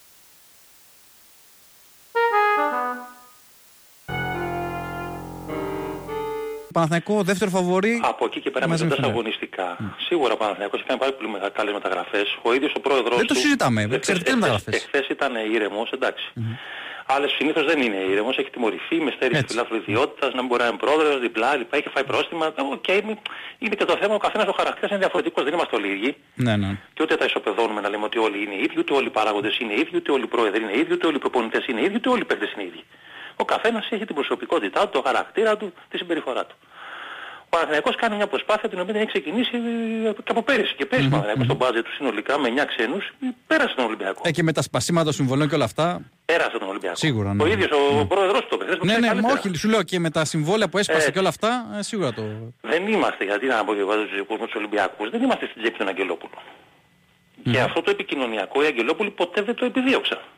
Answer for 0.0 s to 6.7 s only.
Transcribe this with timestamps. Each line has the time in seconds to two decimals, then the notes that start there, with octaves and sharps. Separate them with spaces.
2.16 A#4
2.32 G#4
2.58 D4
2.72 B3
4.09 F1 F#5
4.34 F4
5.49 G2 D3 D#3
6.07 D4 G#4 A4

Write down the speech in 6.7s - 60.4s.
Παναθηναϊκό δεύτερο φαβορί. Από εκεί και πέρα μαζί με μετράς Φιλέα. αγωνιστικά. Σίγουρα ο Παναθηναϊκός έχει κάνει πάρα πολύ μεγα- καλές μεταγραφές. Ο ίδιος ο πρόεδρος Δεν το του- συζητάμε, εχθές- εξαιρετικές εχθές- μεταγραφές. Εχθές ήταν ήρεμος, εντάξει. Άλλες συνήθως δεν είναι ήρεμος, έχει τιμωρηθεί με στέρηση Έτσι. φιλάθλου ιδιότητας, να μην μπορεί να είναι πρόεδρος, διπλά, λοιπά, έχει φάει πρόστιμα. Οκ, είναι- είναι και το θέμα, ο καθένας ο χαρακτήρας είναι διαφορετικός, δεν είμαστε όλοι ίδιοι. Ναι, ναι. Και ούτε τα ισοπεδώνουμε να λέμε ότι όλοι είναι ίδιοι, ούτε όλοι οι παράγοντες είναι ίδιοι, ούτε όλοι οι πρόεδροι είναι ίδιοι, ούτε όλοι οι προπονητές είναι ίδιοι, ούτε όλοι οι παίκτες είναι ίδιοι. Ο καθένας έχει την προσωπικότητά του, το χαρακτήρα του, τη συμπεριφορά του. Ο Παναθηναϊκός κάνει μια προσπάθεια την οποία δεν έχει ξεκινήσει ε, και από πέρυσι. Και πέρυσι ο Παναθηναϊκός στον μπάτζετ του συνολικά με 9 ξένους ε, πέρασε τον Ολυμπιακό. Ε, και με τα σπασίματα των συμβολών και όλα αυτά. Πέρασε τον Ολυμπιακό. Σίγουρα, ναι. Ο ίδιος ο πρόεδρος του το είπε. χθες το Ναι, ξέρει ναι, μα καλύτερα. όχι, σου λέω και με τα συμβόλαια που έσπασε Έτσι. και όλα αυτά, ε, σίγουρα το. Δεν είμαστε, γιατί να πω και εγώ στους δικούς μου τους Ολυμπιακούς, δεν είμαστε στην τσέπη του Αγγελόπουλου. Και αυτό το επικοινωνιακό οι Αγγελόπουλοι ποτέ δεν το επιδίωξαν.